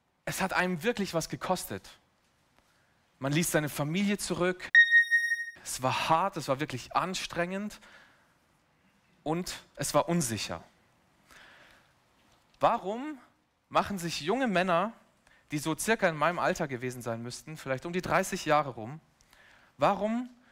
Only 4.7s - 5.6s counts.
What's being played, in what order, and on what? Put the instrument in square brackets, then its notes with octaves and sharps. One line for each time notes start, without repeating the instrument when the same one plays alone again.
[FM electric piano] A#6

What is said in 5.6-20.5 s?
Es war hart, es war wirklich anstrengend und es war unsicher. Warum machen sich junge Männer, die so circa in meinem Alter gewesen sein müssten, vielleicht um die 30 Jahre rum, warum